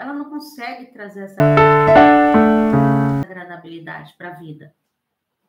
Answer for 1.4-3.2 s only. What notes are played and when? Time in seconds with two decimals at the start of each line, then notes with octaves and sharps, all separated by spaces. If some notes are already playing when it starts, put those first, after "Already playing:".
Already playing: D3 E5
1.57 A4
1.87 E5
1.95 D4 F#5
2.34 A3
2.73 C#3